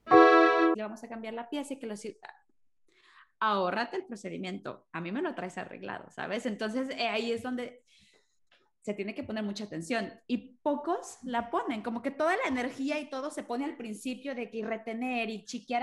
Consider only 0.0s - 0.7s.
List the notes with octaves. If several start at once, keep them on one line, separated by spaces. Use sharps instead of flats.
E4 G#4 B4 F#5 C#6